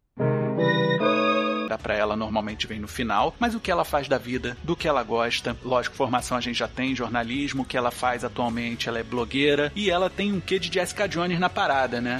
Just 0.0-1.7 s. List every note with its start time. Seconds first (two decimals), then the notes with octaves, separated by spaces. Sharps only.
0.20 C3 D#3 G#3 A#4
0.57 C#3 E3 G3 B4 A#6
1.00 A3 D#4 B4 C#5 D#6